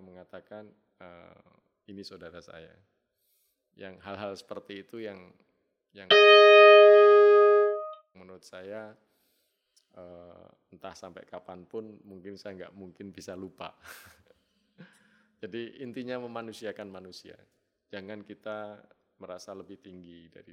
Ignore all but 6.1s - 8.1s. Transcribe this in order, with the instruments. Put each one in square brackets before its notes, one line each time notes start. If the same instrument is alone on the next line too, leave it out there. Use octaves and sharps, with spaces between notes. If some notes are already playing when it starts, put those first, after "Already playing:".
[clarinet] G#4 [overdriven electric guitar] D#5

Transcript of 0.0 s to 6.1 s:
mengatakan eh, ini saudara saya. Yang hal-hal seperti itu yang yang